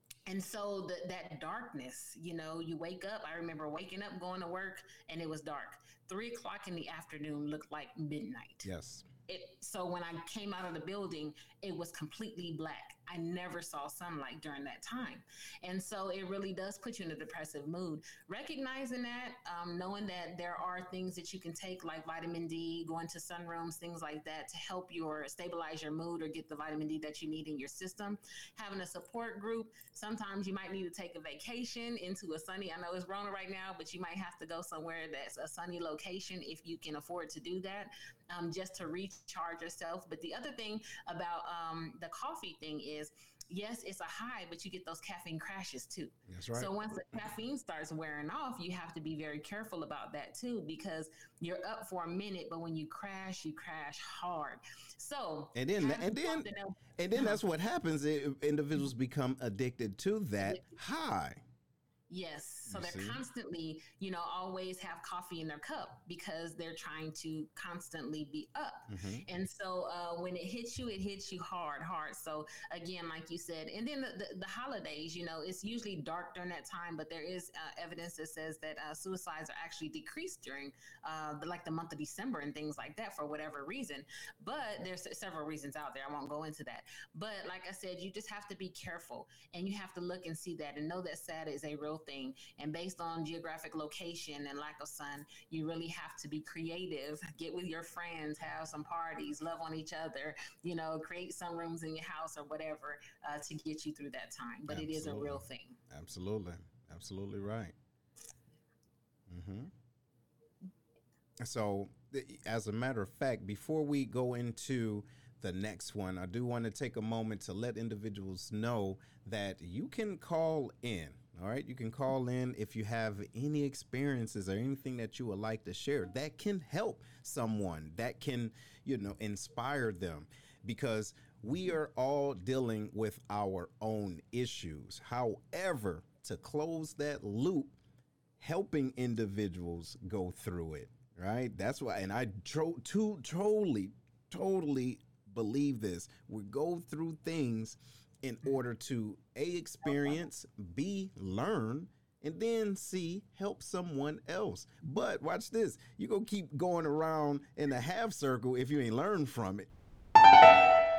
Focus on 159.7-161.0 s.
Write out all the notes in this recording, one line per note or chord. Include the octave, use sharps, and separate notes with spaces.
A5
G5
F#5
E5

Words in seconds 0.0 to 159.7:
and so the, that darkness, you know, you wake up. I remember waking up, going to work, and it was dark. Three o'clock in the afternoon looked like midnight. Yes. It, so when I came out of the building, it was completely black. I never saw sunlight during that time. And so it really does put you in a depressive mood. Recognizing that, um, knowing that there are things that you can take, like vitamin D, going to sunrooms, things like that, to help your stabilize your mood or get the vitamin D that you need in your system. Having a support group. Sometimes you might need to take a vacation into a sunny, I know it's Rona right now, but you might have to go somewhere that's a sunny location if you can afford to do that, um, just to recharge yourself. But the other thing about um, the coffee thing is, is yes, it's a high, but you get those caffeine crashes too. That's right. So once the caffeine starts wearing off, you have to be very careful about that too, because you're up for a minute, but when you crash, you crash hard. So and then and then and then uh-huh. that's what happens. Individuals become addicted to that high. Yes. So you they're see? constantly, you know, always have coffee in their cup because they're trying to constantly be up. Mm-hmm. And so uh, when it hits you, it hits you hard, hard. So again, like you said, and then the, the, the holidays, you know, it's usually dark during that time, but there is uh, evidence that says that uh, suicides are actually decreased during uh, the, like the month of December and things like that for whatever reason. But there's several reasons out there. I won't go into that. But like I said, you just have to be careful and you have to look and see that and know that SAD is a real real thing. And based on geographic location and lack of sun, you really have to be creative. Get with your friends, have some parties, love on each other, you know, create some rooms in your house or whatever uh, to get you through that time. But Absolutely. it is a real thing. Absolutely. Absolutely right. Mm-hmm. So, as a matter of fact, before we go into the next one, I do want to take a moment to let individuals know that you can call in. All right, you can call in if you have any experiences or anything that you would like to share that can help someone, that can, you know, inspire them because we are all dealing with our own issues. However, to close that loop, helping individuals go through it, right? That's why, and I tro- to, totally, totally believe this. We go through things in order to A, experience, B, learn, and then C, help someone else. But watch this. You go keep going around in a half circle if you ain't learned from it.